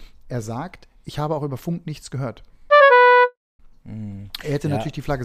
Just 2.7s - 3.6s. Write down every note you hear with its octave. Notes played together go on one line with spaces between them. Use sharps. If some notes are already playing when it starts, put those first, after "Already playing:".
D5
C#5
B4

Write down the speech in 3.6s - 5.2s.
Er hätte ja. natürlich die Flagge